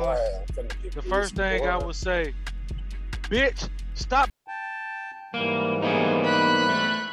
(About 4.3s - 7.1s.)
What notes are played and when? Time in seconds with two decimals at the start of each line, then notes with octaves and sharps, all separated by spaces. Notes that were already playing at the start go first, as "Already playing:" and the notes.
4.48 G5 A5
5.34 G#2 E3 G3 A#3
5.82 A#3 B3 D#4 G#4
6.24 B5 F#6
6.69 A3